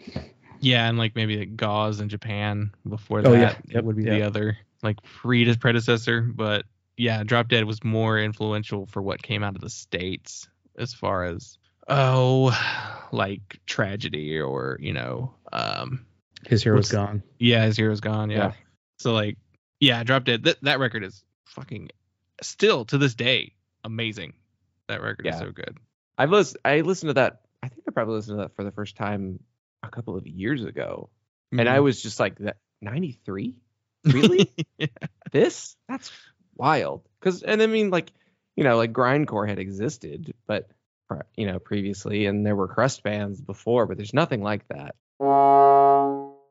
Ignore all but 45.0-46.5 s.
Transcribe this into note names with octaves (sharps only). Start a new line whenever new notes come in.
C#3